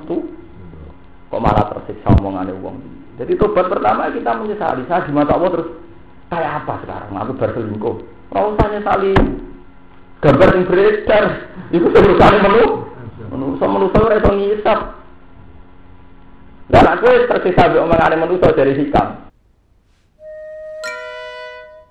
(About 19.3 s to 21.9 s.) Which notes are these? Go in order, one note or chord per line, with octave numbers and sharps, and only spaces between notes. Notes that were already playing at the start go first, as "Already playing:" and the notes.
D#5
B4 F6 A#6 D7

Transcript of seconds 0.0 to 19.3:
Kok malah tersiksa omongannya uang? Jadi tobat pertama kita menyesali, saya di mata Allah terus kayak apa sekarang? Aku berselingkuh. Kalau saya nyesali gambar yang beredar, itu saya menu, menu, so menu saya ngisap. Dan aku tersiksa be omongane manusa dari hikam.